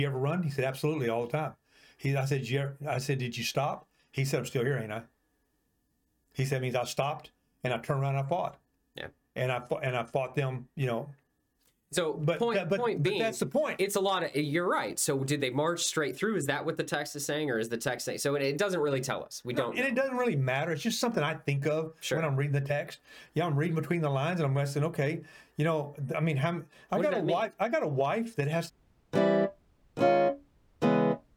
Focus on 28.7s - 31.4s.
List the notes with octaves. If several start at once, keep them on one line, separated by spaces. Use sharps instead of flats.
E3 G3 C4 E4
D#3 G#3 C#4 F4
C#3 E3 G#3 B3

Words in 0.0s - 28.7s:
you ever run? He said, absolutely, all the time. He, I said, you I said, did you stop? He said, I'm still here, ain't I? He said, means I stopped and I turned around and I fought. Yeah. And I fought, and I fought them, you know, So But point that- but- point but being, that's the point. It's a lot of. You're right. So did they march straight through? Is that what the text is saying, or is the text saying? So it, it doesn't really tell us. We don't. and it doesn't really matter. It's just something I think of Sure. when I'm reading the text. Yeah, I'm reading between the lines, and I'm saying, okay, you know, I mean, how, I What got a wife. I got a wife that has